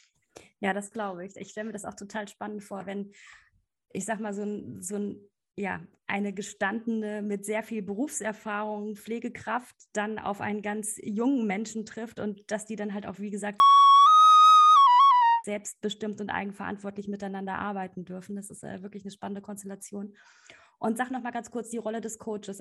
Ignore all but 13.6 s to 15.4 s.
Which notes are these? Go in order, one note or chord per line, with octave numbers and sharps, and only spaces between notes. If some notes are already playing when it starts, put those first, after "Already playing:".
Already playing: C#6
D#6
C#6
B5
C#6
B5
A#5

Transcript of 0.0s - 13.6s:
Ja, das glaube ich. Ich stelle mir das auch total spannend vor, wenn, ich sag mal, so ein, so ein ja, eine gestandene mit sehr viel Berufserfahrung, Pflegekraft dann auf einen ganz jungen Menschen trifft und dass die dann halt auch, wie gesagt,